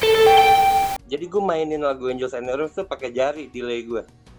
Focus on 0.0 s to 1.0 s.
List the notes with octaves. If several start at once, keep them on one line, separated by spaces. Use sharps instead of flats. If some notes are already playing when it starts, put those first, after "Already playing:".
A4
A4
G5
G5